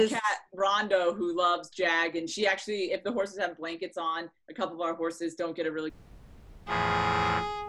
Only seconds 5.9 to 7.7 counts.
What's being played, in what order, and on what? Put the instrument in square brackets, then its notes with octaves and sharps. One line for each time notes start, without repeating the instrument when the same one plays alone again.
[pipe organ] E2 A2 F3 [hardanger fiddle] G#4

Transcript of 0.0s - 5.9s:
is- cat Rondo, who loves Jag, and she actually, if the horses have blankets on, a couple of our horses don't get a really